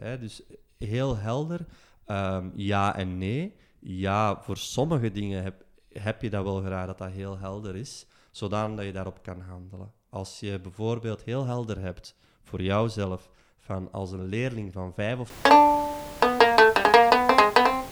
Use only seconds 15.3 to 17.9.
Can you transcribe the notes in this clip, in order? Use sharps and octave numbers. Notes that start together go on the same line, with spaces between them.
C#4
D4
B3
A#3
A3
G3
G#3
A#3
B3
C4
G#3
B3
C4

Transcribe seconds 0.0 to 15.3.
Hè? Dus heel helder, ehm, ja en nee. Ja, voor sommige dingen heb, heb je dat wel graag dat dat heel helder is, zodanig dat je daarop kan handelen. Als je bijvoorbeeld heel helder hebt voor jouzelf, van als een leerling van vijf of